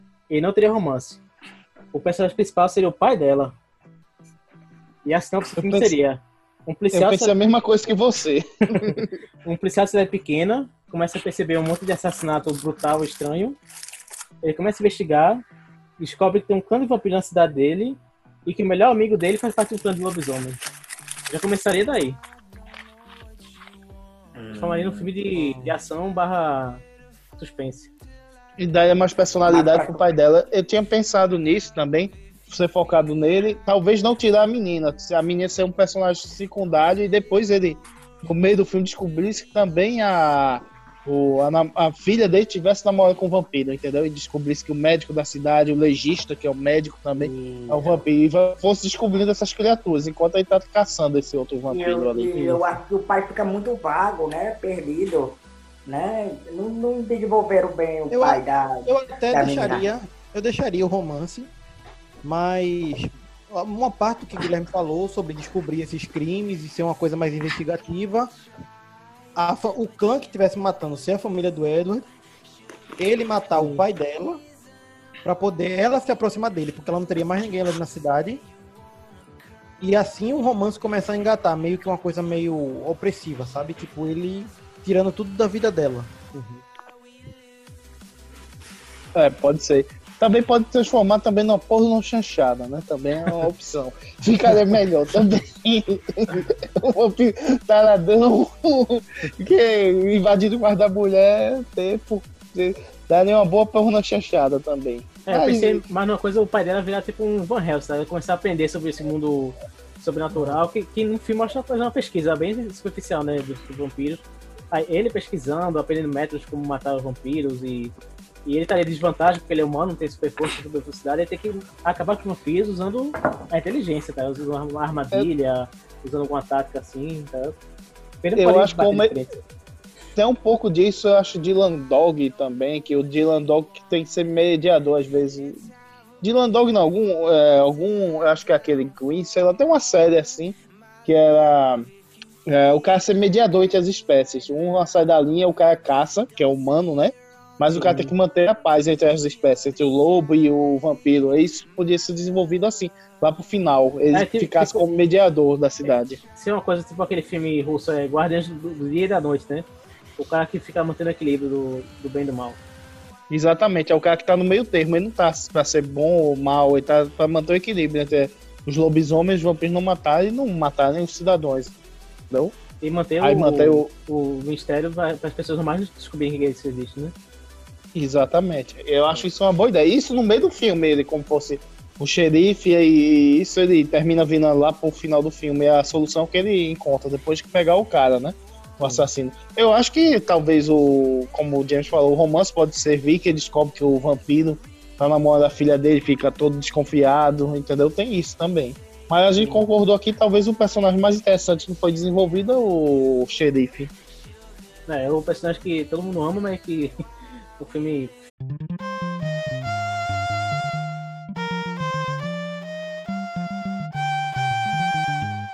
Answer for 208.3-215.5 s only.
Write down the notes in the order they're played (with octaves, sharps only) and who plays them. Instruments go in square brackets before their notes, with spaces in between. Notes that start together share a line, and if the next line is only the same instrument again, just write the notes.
[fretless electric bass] C3
D3
D#3
F3
[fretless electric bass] G3 [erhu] C5
[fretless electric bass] F3
[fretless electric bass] D#3 [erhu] D#5
[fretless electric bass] D3
C3
[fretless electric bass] G#2 [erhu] F5
[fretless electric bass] G2
G#2
D3
D3
D#3
G3
[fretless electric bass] F3 [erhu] A#4
[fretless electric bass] F3
F3
[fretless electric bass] D#3 [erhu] C5
[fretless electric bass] D#3
D3
[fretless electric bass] F3 [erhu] D5
[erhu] D#5
[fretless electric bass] G3 [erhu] F5
[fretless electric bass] F3
G3
G3
D#3
[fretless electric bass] D3 [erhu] G5
[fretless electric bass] C3 [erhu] G5
[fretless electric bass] A#2
G#3
D#3
F3
D#3
D3
G#2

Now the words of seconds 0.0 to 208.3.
e não teria romance. O personagem principal seria o pai dela. E a sinopse do Eu filme pensei- seria um Eu policial, pensei a mesma coisa que você. um policial de cidade pequena começa a perceber um monte de assassinato brutal, estranho. Ele começa a investigar, descobre que tem um clã de vampiro na cidade dele e que o melhor amigo dele faz parte do clã de lobisomem. Já começaria daí. Transformaria num filme de, de ação barra suspense. E daria mais personalidade pro pai dela. Eu tinha pensado nisso também. Ser focado nele, talvez não tirar a menina, se a menina ser um personagem secundário e depois ele, no meio do filme, descobrisse que também a, o, a, a filha dele tivesse namorado com um vampiro, entendeu? E descobrisse que o médico da cidade, o legista, que é o médico também, é o vampiro. E fosse descobrindo essas criaturas, enquanto ele tá caçando esse outro E vampiro eu, ali. e eu acho que o pai fica muito vago, né? Perdido. né? Não, não desenvolveram bem o Eu- pai da. Eu até da deixaria, menina. eu deixaria o romance, mas uma parte do que o Guilherme falou sobre descobrir esses crimes e ser uma coisa mais investigativa, a o clã que estivesse matando ser a família do Edward, ele matar o pai dela pra poder ela se aproximar dele, porque ela não teria mais ninguém ali na cidade. E assim o romance começar a engatar, meio que uma coisa meio opressiva, sabe? Tipo, ele tirando tudo da vida dela. É, pode ser. Também pode transformar também numa porno chanchada, né? Também é uma opção. Ficaria melhor também. vampiro taradão que invadindo o quarto da mulher, ter, daria uma boa porno chanchada também. É, eu Aí- pensei mais numa coisa, o pai dela virar tipo um Van Helsing, né? começar a aprender sobre esse mundo sobrenatural, que, que no filme que fazer uma pesquisa bem superficial, né, dos vampiros. Aí ele pesquisando, aprendendo métodos como matar os vampiros e, e ele estaria em desvantagem porque ele é humano, não tem super força, super velocidade, ele tem que acabar com os vampiros usando a inteligência, cara, usando uma armadilha, usando alguma tática assim, tá? Ele Eu acho que como de é-. Tem um pouco disso, eu acho, Dylan Dog também, que o Dylan Dog que tem que ser mediador às vezes. Dylan Dog não, algum, é, algum, eu acho que é aquele Green, sei lá, tem uma série assim, que era é, o cara ser mediador entre as espécies. Um sai da linha, o cara caça, que é humano, né? Mas o cara tem que manter a paz entre as espécies, entre o lobo e o vampiro. Isso podia ser desenvolvido assim, lá pro final. Ele É, tipo- ficasse tipo- como mediador da cidade. ser uma coisa tipo aquele filme russo, é Guardiões do, do Dia e da Noite, né? O cara que fica mantendo o equilíbrio do, do bem e do mal. Exatamente, é o cara que tá no meio termo, ele não tá pra ser bom ou mal, ele tá pra manter o equilíbrio entre os lobisomens e os vampiros não matarem e não matarem os cidadãos. Entendeu? E manter, Aí o, manter o- o mistério para as pessoas normais descobrirem que isso existe, né? Exatamente. Eu acho isso uma boa ideia. Isso no meio do filme, ele como fosse o xerife, e isso ele termina vindo lá pro final do filme, é a solução que ele encontra depois que pegar o cara, né? O assassino. Eu acho que talvez o, como o James falou, o romance pode servir que ele descobre que o vampiro tá namorando a filha dele, fica todo desconfiado, entendeu? Tem isso também. Mas a gente concordou aqui, talvez o personagem mais interessante que foi desenvolvido é o xerife. É, é o personagem que todo mundo ama, mas que o filme